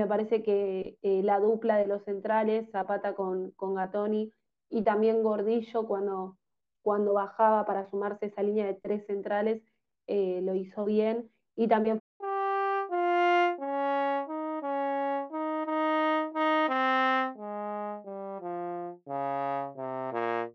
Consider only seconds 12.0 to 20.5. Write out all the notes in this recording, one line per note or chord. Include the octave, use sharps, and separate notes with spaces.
G4
F4
C#4
D#4
C#4
D#4
D#4
D#4
C4
G#3
G3
F3
C#3
C3
A#2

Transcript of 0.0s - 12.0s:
parece que eh, la dupla de los centrales, Zapata con, con Gatoni y también Gordillo cuando, cuando bajaba para sumarse esa línea de tres centrales, eh, lo hizo bien y también